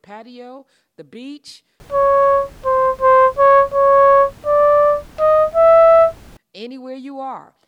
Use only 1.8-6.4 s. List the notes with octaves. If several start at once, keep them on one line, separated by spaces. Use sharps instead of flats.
C#5
C5
C5
C#5
C#5
D5
D#5
E5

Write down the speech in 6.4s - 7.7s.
anywhere you are.